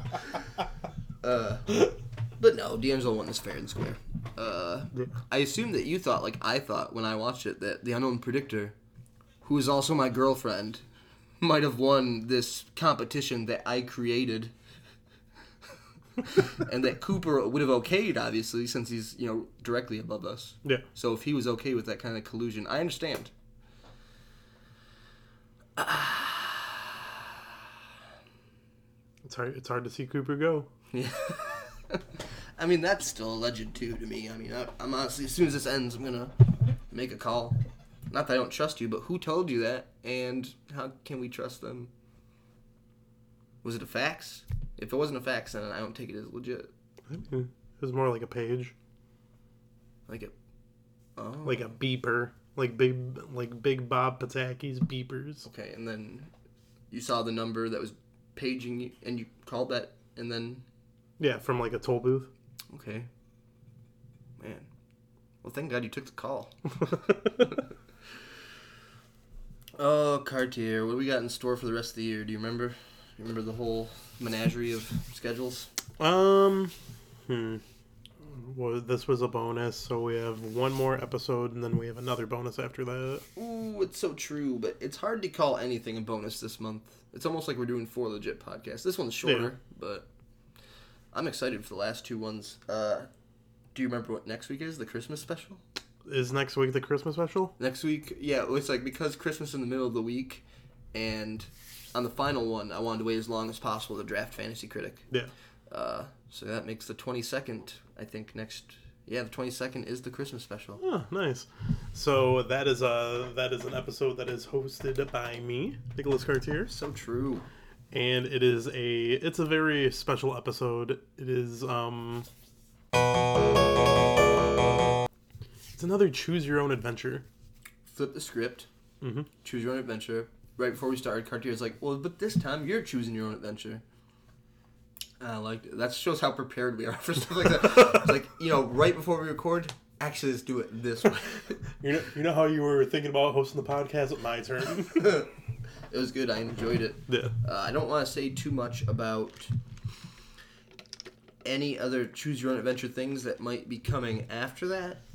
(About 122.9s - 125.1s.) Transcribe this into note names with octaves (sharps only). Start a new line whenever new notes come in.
B2 B4
B2
C#2
C#2 C#5
B2
C#5
B2
C#2 D5
C#2
B2
B2